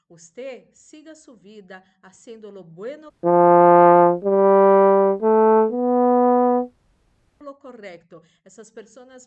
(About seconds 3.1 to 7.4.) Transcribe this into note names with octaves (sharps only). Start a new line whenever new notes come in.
F3
G3
A3
B3